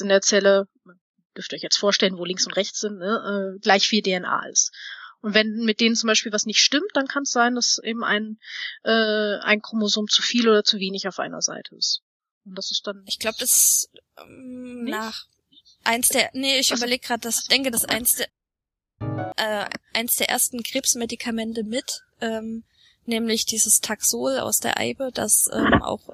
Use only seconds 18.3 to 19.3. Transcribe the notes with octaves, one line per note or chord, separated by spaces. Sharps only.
A2 C3 D#3 G#4 D5
E4 C#5 F#5